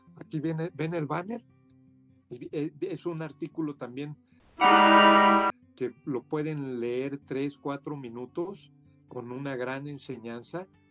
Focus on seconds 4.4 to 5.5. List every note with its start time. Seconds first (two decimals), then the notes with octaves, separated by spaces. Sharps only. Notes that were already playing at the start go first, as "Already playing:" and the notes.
4.61 G3 G#3 D#4 E4 F#5 B5 F6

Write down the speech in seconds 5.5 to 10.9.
que lo pueden leer tres, cuatro minutos con una gran enseñanza.